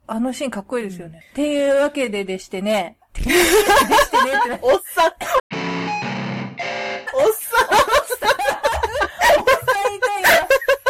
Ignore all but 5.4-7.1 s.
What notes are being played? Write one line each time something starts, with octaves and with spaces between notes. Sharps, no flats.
F3 A3 C#4 E4 F#4 A4
G#5
C3 G3 A3 A#3
G4 C5 D5 F5